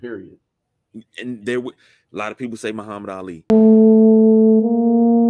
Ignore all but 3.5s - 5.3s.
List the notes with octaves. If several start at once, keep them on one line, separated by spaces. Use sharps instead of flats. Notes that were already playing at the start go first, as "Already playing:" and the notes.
Already playing: A3
A#3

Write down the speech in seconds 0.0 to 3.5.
Period. And there a lot of people say Muhammad Ali.